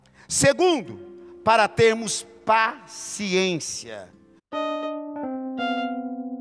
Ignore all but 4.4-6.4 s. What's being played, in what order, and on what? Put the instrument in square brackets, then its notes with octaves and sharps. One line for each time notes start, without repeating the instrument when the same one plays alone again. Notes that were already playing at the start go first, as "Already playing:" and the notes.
[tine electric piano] D4 [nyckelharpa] D#5
[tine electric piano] D4
C4
[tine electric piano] B3 [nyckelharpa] F5